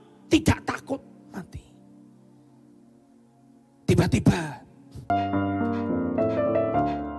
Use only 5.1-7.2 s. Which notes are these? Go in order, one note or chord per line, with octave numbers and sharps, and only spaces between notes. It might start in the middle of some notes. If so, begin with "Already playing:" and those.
Already playing: G2 F5
G2
A#3
F2
A2 E5
D5
A2
E5
D2 F5